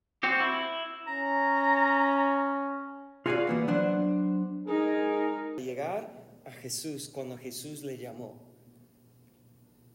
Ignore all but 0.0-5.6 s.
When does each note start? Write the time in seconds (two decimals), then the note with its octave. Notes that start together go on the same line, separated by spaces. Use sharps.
0.23 C4 F#4 G4
0.40 E4
1.07 C#4 A#5
3.26 F4 F#4 G#4 A4 D5 F5
3.47 E3 A#3 B3
3.68 F#3 B3 D4 C5 F#5
4.68 G#3 D#4 G#4 A#4